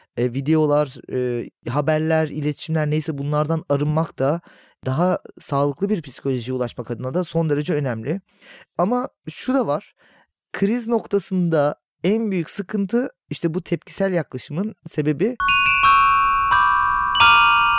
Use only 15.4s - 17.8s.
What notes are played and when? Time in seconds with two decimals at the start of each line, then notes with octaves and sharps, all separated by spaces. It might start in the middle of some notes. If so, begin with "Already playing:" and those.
Already playing: C#6 F#6
15.48 D#7 F7
15.66 D7 E7
15.83 C#6 E6 G6
16.51 B5 D6 G6
17.15 F#7
17.20 A#5 D6 F6 D#7 F7